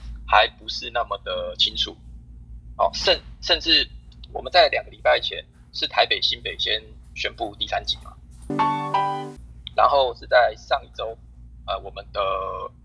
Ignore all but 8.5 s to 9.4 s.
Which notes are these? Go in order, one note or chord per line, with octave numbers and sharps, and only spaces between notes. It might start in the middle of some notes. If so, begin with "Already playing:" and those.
Already playing: D3 G3 B3 D4
A5 C#6
G5 B5